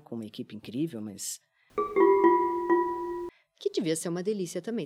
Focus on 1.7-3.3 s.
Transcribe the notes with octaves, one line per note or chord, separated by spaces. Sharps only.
G#4
G4
F4
F4
F4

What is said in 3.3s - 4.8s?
Que devia ser uma delícia também.